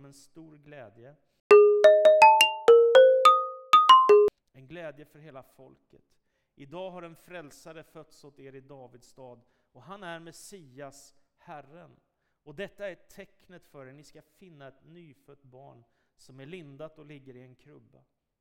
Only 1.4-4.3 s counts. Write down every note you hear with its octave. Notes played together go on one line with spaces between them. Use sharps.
G#4
D#5
D#5
A5
F7
A#4
C5
D#6
D#6
C6
G#4